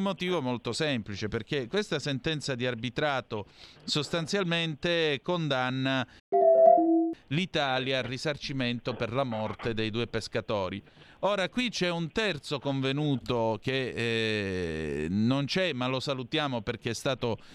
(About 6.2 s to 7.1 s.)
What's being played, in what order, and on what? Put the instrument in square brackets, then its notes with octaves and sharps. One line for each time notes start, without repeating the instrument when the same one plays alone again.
[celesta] G4 F5
E5
C5 E5
F5
E4